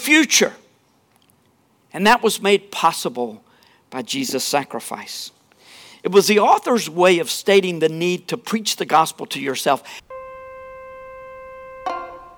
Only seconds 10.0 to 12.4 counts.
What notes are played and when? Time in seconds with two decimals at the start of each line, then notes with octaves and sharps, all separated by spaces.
10.10 C5
11.86 F4 F#4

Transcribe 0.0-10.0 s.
future. And that was made possible by Jesus' sacrifice. It was the author's way of stating the need to preach the gospel to yourself